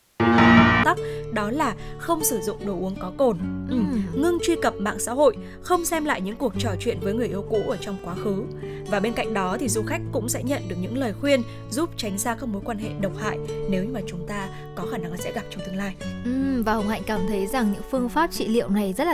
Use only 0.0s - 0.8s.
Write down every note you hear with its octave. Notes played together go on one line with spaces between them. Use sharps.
A#2
A#1
A#1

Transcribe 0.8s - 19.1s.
tắc đó là không sử dụng đồ uống có cồn ừ. ngưng truy cập mạng xã hội không xem lại những cuộc trò chuyện với người yêu cũ ở trong quá khứ và bên cạnh đó thì du khách cũng sẽ nhận được những lời khuyên giúp tránh xa các mối quan hệ độc hại nếu như mà chúng ta có khả năng sẽ gặp trong tương lai. Ừ, và Hồng Hạnh cảm thấy rằng những phương pháp trị liệu này rất là